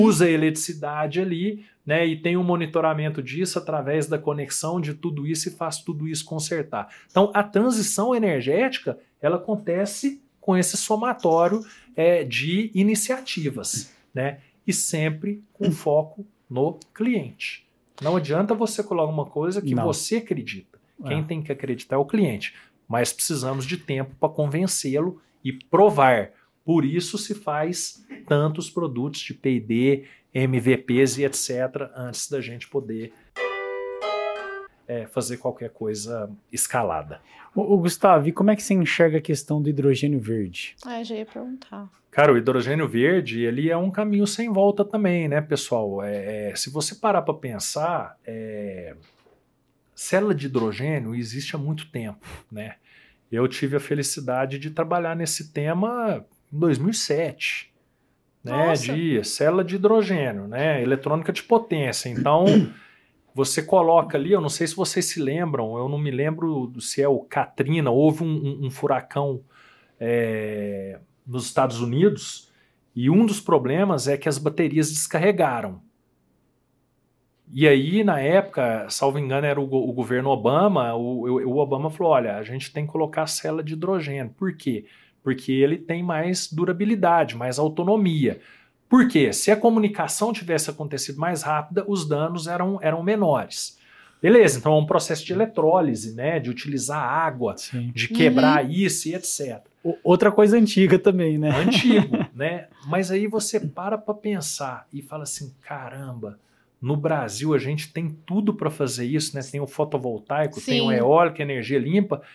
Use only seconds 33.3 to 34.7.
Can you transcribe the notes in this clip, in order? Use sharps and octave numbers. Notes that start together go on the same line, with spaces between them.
G4 B4 D5 D6
G#4 D#5 E5
G4 G6